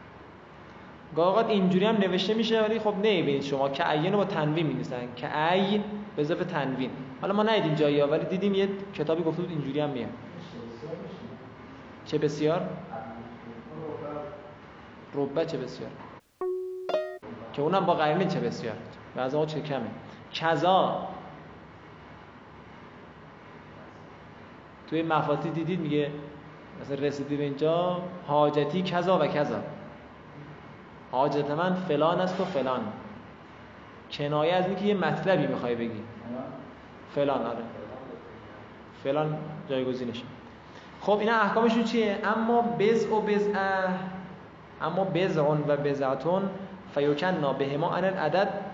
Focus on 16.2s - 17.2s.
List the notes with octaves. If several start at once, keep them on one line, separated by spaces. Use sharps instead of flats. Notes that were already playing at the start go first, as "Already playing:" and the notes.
F#4
D#5 F5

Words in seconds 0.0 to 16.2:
گاه اوقات اینجوری هم نوشته میشه ولی خب نمی‌بینید شما. که عین رو با تنوین می‌نویسن. که ای به اضافه تنوین. حالا ما ندیدیم جایی ها ولی دیدیم یه کتابی گفته بود اینجوری هم میاد. چه بسیار؟ ربع چه بسیار؟